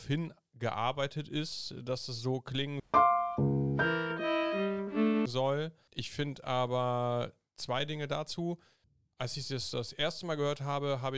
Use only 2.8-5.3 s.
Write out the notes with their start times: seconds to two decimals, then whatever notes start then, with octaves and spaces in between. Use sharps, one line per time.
2.94 F5 C6 D6
3.38 C#2
3.79 E3 A#4 G6
4.19 E4 D#5
4.56 G3
4.91 A3 D4